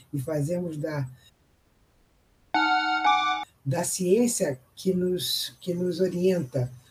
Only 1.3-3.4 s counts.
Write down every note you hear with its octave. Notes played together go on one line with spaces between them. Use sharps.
D#4 F#5 G#5 A5 F6
F#5 G#5 D6